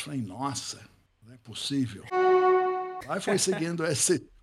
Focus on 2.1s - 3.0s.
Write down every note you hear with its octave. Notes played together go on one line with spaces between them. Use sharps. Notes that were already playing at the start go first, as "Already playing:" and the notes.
Already playing: F#4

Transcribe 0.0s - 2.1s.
Falei, nossa, não é possível.